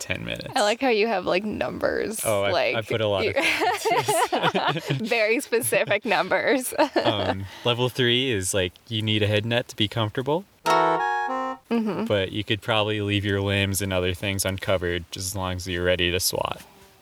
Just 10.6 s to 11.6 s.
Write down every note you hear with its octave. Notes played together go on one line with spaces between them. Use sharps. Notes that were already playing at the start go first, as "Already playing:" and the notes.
E3 E4 F#4 A4 A#4
G#5
C4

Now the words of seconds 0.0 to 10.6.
ten minutes. I like how you have like numbers. Oh, I- like I put a lot of very specific numbers. um, level three is like you need a head net to be comfortable,